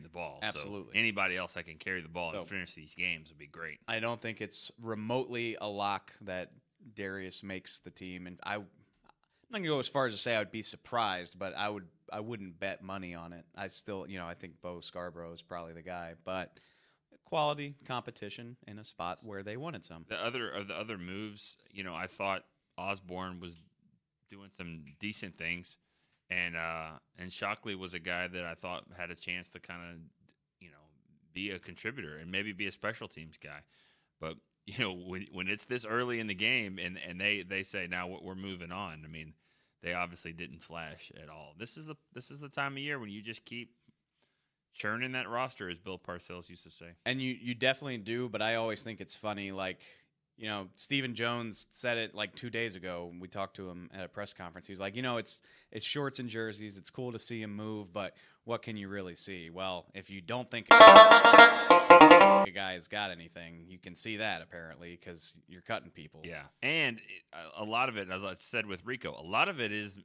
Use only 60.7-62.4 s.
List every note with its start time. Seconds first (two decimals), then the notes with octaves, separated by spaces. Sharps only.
60.71 A#3
60.80 A3
60.87 G3
60.96 A3
61.11 A#3
61.25 A#3
61.33 A3
61.38 A#3
61.70 F3
61.90 F3
62.01 D#3
62.11 F3
62.21 G3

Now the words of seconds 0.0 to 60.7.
the ball. Absolutely. So anybody else that can carry the ball So- and finish these games would be great. I don't think it's remotely a lock that Darius makes the team, and I, not gonna go as far as to say I would be surprised, but I would I wouldn't bet money on it. I still, you know, I think Bo Scarborough is probably the guy, but quality competition in a spot where they wanted some. The other of the other moves, you know, I thought Osborne was doing some decent things, and uh, and Shockley was a guy that I thought had a chance to kind of, you know, be a contributor and maybe be a special teams guy. But you know, when when it's this early in the game and and they they say now we're moving on. I mean, they obviously didn't flash at all. This is the this is the time of year when you just keep churning that roster, as Bill Parcells used to say. And you you definitely do, but I always think it's funny. Like you know, Stephen Jones said it like two days ago. when We talked to him at a press conference. He's like, you know, it's it's shorts and jerseys. It's cool to see him move, but what can you really see? Well, if you don't think